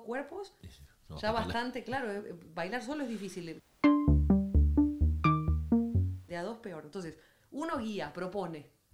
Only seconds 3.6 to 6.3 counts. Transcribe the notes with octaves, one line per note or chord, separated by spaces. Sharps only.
D4 C6
D2
G3
D2
D4
D#2
D#3 D6
D#2
A#3
F#2